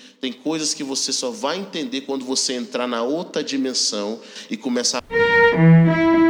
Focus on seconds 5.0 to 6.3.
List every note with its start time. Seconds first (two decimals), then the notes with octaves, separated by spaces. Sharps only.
5.14 A#4
5.57 E3
5.91 E4